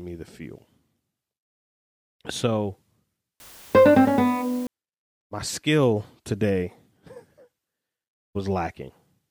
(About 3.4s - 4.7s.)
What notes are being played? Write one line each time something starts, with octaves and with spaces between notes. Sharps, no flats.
C5
D4
C4
C#4
B3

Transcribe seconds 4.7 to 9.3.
my skill today was lacking